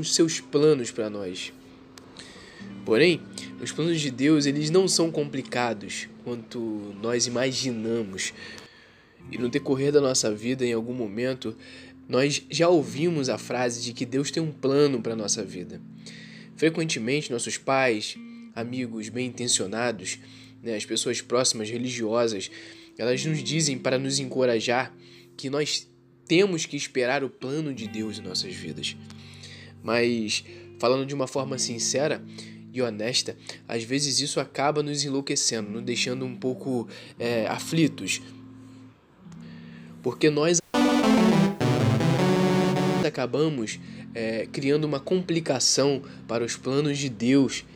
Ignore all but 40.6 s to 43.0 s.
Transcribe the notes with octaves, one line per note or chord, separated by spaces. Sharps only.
B3 D4
A3 C4
F#3 A3
E3 G3
B2 D3
A2 C3
C3 E3
D3 F#3
D3 F#3